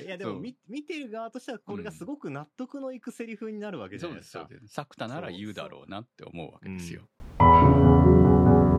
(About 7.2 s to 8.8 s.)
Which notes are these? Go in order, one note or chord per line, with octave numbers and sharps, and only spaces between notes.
E2 B5
C#3
E2
F#3
E2
E2